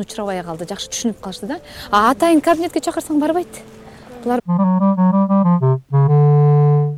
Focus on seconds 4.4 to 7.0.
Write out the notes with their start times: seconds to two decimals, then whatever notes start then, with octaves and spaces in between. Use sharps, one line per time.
4.48 F3
4.58 G3
4.64 F#3
4.80 G3
4.97 F#3
5.12 G3
5.29 G3
5.44 F3
5.61 C3
5.93 C#3
6.08 D3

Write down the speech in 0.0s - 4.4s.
учурабай калды жакшы түшүнүп калышты да атайын кабинетке чакырсаң барбайт булар